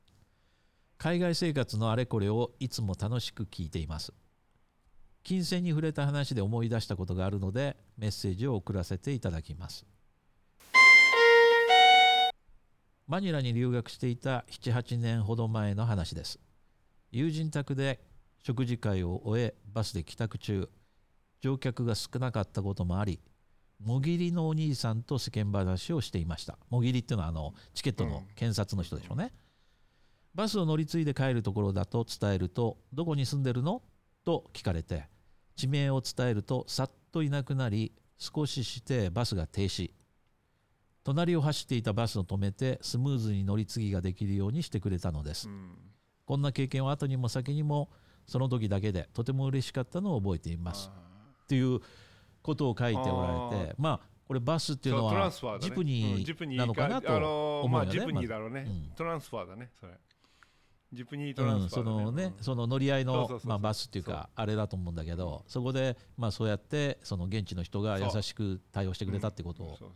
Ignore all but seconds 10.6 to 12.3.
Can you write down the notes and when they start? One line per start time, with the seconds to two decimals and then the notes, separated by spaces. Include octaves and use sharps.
10.75 C6
11.15 A#4
11.69 F#5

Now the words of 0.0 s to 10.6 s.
海外生活のあれこれをいつも楽しく聞いています。金銭に触れた話で思い出したことがあるのでメッセージを送らせていただきます。